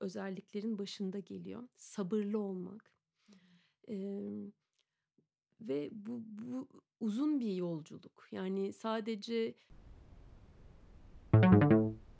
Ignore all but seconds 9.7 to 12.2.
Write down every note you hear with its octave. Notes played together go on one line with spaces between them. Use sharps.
A2
F#3
G#2
D3
A2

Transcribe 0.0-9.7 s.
özelliklerin başında geliyor. Sabırlı olmak. Emm, ve bu bu uzun bir yolculuk. Yani sadece,